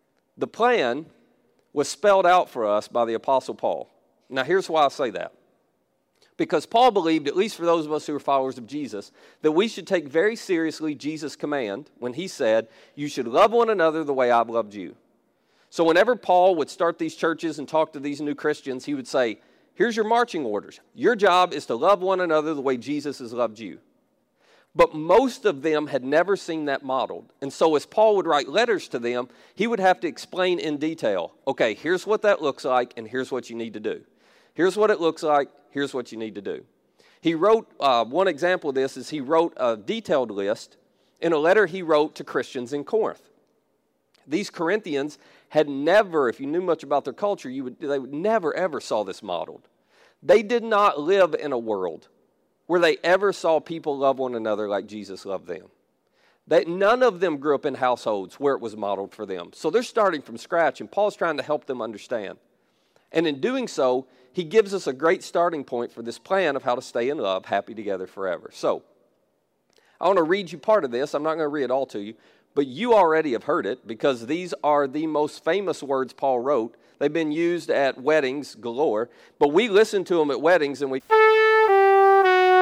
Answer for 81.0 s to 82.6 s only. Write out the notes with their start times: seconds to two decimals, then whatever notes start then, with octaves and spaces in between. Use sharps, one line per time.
81.12 A4
81.67 G4
82.23 F#4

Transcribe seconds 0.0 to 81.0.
the plan was spelled out for us by the Apostle Paul. Now, here's why I say that. Because Paul believed, at least for those of us who are followers of Jesus, that we should take very seriously Jesus' command when he said, You should love one another the way I've loved you. So, whenever Paul would start these churches and talk to these new Christians, he would say, Here's your marching orders. Your job is to love one another the way Jesus has loved you. But most of them had never seen that modeled. And so, as Paul would write letters to them, he would have to explain in detail okay, here's what that looks like, and here's what you need to do. Here's what it looks like. Here's what you need to do. He wrote, uh, one example of this is he wrote a detailed list in a letter he wrote to Christians in Corinth. These Corinthians had never, if you knew much about their culture, you would, they would never ever saw this modeled. They did not live in a world where they ever saw people love one another like Jesus loved them. That none of them grew up in households where it was modeled for them. So they're starting from scratch, and Paul's trying to help them understand. And in doing so, he gives us a great starting point for this plan of how to stay in love, happy together forever. So, I want to read you part of this. I'm not going to read it all to you, but you already have heard it because these are the most famous words Paul wrote. They've been used at weddings galore, but we listen to them at weddings and we